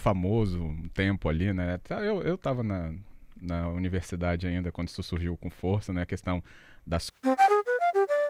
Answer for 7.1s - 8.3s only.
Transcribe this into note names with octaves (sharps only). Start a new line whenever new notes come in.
C4
G5
G#4
B4
F5
G4
D5